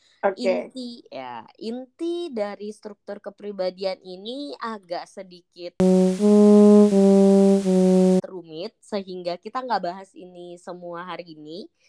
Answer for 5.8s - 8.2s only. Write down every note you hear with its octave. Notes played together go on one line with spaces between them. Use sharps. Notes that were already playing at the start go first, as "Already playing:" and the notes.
Already playing: F#3
G#3
G3
F#3